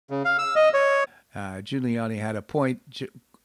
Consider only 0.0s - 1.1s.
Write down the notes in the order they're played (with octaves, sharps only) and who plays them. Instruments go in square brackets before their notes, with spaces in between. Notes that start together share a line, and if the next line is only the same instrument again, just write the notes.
[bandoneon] C#3
F5
E6
D#5
C#5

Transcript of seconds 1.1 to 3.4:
Uh, Giuliani had a point G-